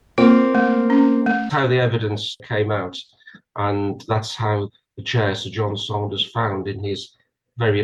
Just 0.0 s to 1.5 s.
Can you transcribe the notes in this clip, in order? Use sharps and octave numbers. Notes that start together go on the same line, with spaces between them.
A#3 C4 F4
A3
C#4
A3